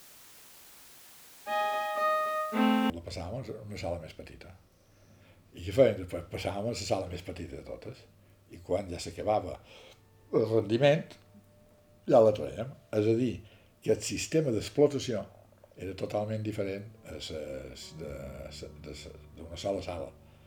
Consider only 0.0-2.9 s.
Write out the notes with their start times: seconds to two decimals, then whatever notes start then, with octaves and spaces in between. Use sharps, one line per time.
1.48 D#5 G#5
1.97 D#5
2.53 A3 C4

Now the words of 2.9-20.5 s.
La passàvem a una sala més petita. I què fèiem després? Passàvem a la sala més petita de totes. I quan ja s'acabava el rendiment, ja la traiem. És a dir, que el sistema d'explotació era totalment diferent d'una sola sala.